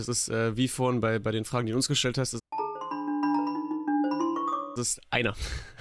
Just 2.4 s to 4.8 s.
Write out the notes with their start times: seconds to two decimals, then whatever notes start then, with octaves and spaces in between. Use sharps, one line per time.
2.52 A5
2.58 G#4 A#5
2.75 C5
2.81 C6
2.91 D4 B5
3.08 D4
3.23 D4 B5
3.34 B4 A#5
3.47 B5
3.55 D#4
3.71 D#4
3.88 D4
4.04 C5
4.11 B5
4.19 E4 C6
4.36 B4 C#6
4.48 D#6
4.52 C#5 D6